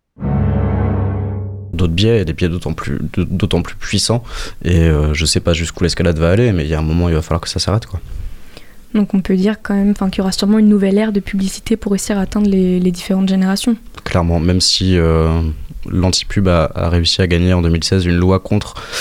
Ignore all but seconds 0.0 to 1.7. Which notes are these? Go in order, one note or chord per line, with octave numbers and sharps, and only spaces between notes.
C#2 G2 C#3 F#3 A3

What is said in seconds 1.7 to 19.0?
d'autres biais et des biais d'autant plus d'autant plus puissants et euh, je sais pas jusqu'où l'escalade va aller mais il y a un moment il va falloir que ça s'arrête quoi. Donc on peut dire quand même qu'il y aura sûrement une nouvelle ère de publicité pour réussir à atteindre les, les différentes générations. Clairement, même si euh, l'antipub a, réussi à gagner en 2016 une loi contre